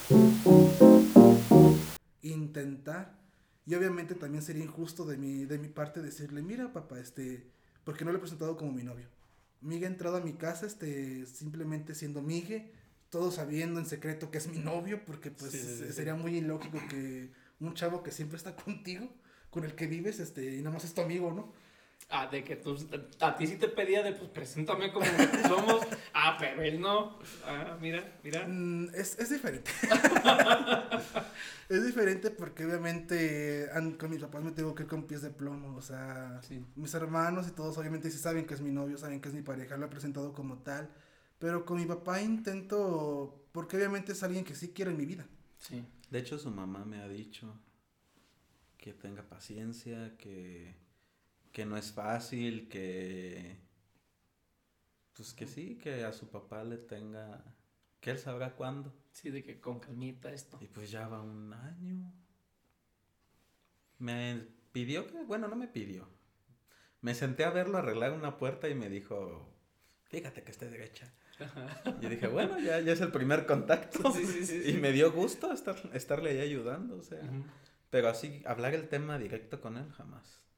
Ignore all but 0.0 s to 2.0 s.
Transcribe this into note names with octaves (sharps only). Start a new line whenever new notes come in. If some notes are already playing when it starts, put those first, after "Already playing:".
C3 F#3 A3
F#2 D#3 F#3
F#3 A3 C4 D#4
A#2 G3 A#3
D#2 D#3 F#3 A#3